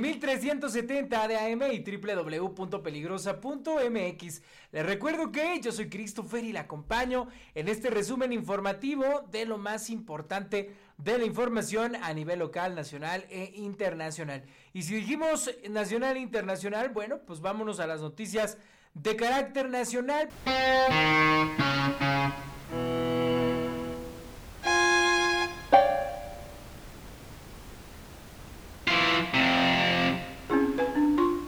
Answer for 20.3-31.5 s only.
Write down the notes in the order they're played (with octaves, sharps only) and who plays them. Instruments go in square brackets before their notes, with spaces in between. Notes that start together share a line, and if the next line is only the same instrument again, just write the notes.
[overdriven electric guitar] C4
D#3
C#3 C#4
C#3
[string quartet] B2 E3
[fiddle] F4 G#5
[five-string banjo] C#5 D5 F5 G5
[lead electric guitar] E3 F4
F2 C3
[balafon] C4 C#4 E4 G#4
B4 G#5
D4
F4 C6 C#6